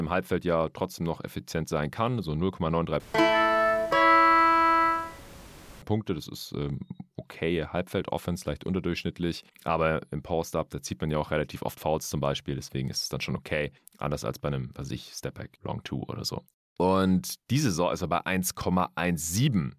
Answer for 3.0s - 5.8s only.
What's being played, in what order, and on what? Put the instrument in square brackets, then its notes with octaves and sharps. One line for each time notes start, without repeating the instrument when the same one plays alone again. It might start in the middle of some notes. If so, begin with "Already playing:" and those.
[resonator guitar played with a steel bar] A3 E4
[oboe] A4
[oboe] E4 [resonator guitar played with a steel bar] C#5